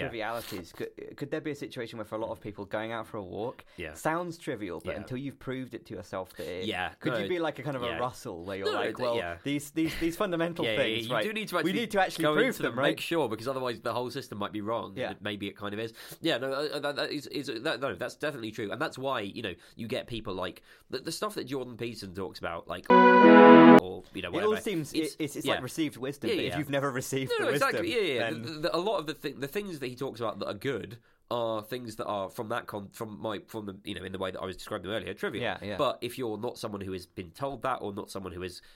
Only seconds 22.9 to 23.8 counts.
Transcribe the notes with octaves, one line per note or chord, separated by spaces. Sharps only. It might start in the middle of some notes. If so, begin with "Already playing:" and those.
Already playing: F#3 B3 B4
E3 G#3 B3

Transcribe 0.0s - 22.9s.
trivialities, could, could there be a situation where for a lot of people going out for a walk Yeah. sounds trivial, but Yeah. until you've proved it to yourself that it, Yeah, could no, you be like a kind of a Russell where you're No, like, well, yeah. these these these fundamental things, right? do need to we need to actually prove into them, right? Make sure because otherwise the whole system might be wrong. Yeah. maybe it kind of is. Yeah, no, uh, that, that is, is that, no, that's definitely true, and that's why you know you get people like the, the stuff that Jordan Peterson talks about, like